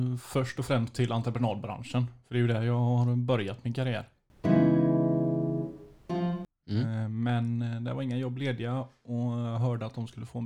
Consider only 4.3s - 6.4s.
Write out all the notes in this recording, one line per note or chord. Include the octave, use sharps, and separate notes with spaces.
C#3 E3 G#3 B3 D#4 E4
F3 F4